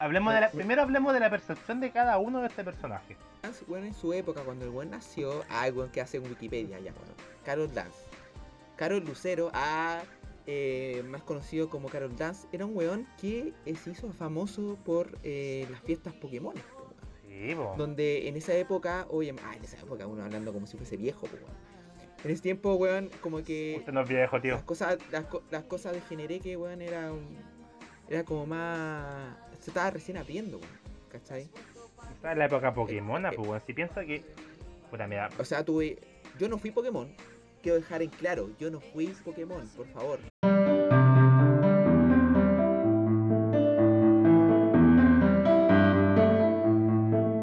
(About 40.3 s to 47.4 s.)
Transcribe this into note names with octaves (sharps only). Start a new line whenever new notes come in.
G3
D4
C3
C3
D3
G3
E2
C4
G3
E4
A2
A2
A3
D4
A2
A2
E3
A3
E2
C4
G3
E4
G2
G2
A3
E4
A2
A2
A3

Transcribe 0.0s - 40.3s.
de la, primero hablemos de la percepción de cada uno de este personaje. Weón, en su época, cuando el weón nació, ah, el weón que hace en Wikipedia ya, bueno. Carol Dance. Carol Lucero, ah, eh, más conocido como Carol Dance, era un weón que eh, se hizo famoso por eh, las fiestas Pokémon. Sí, po. Donde en esa época, oye, ah, en esa época uno hablando como si fuese viejo, po, weón. En ese tiempo, weón, como que Usted no es viejo, tío. las cosas, las, las cosas de Genereque, weón, era un, era como más, se estaba recién abriendo, weón, ¿cachai? Está en la época Pokémon, pues, weón. Si piensa que. Puta, mira, O sea, tuve. Yo no fui Pokémon. Quiero dejar en claro, yo no fui Pokémon, por favor.